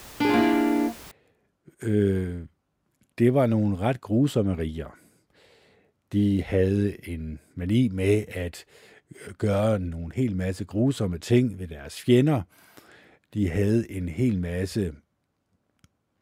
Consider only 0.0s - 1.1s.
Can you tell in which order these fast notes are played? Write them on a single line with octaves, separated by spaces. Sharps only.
D4 G#4 F4 A#3 E4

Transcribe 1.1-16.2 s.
Øh, det var nogle ret grusomme riger. De havde en mani med at gøre nogle hel masse grusomme ting ved deres fjender. De havde en hel masse